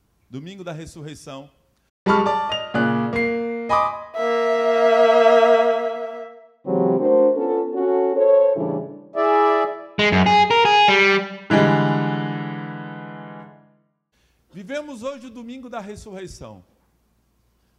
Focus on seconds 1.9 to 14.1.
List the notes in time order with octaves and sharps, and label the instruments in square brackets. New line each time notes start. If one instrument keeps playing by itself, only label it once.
[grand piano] G3 G#3 A5 B5 C#6 F6
D5 A5
D#5 F7
A#2 C#3 D5 F#6
A#3 C7
D#5 G#5 B5 C6 D6 D#6
[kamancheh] A#3 E5
[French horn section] C#3 E3 F#3 G#3 C4 G4
A3 D4 F#4 A#4 C5
B3 C#4 F4 A4
C#4 F#4 A4
A4 C5 C#5
A2 C#3 E3 G3 D4 E4
[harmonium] E4 G#4 D5 E5
[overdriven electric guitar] G#3
F#2
G#4
A#4
G#4
G3
[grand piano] D3 E3 G3 G#3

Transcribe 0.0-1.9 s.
domingo da ressurreição?